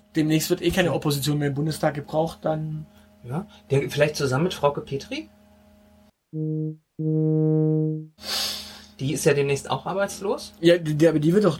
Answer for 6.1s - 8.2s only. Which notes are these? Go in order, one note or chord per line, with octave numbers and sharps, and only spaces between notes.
D#3
D#3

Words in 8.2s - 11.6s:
Die ist ja demnächst auch arbeitslos. Ja, die, aber die wird doch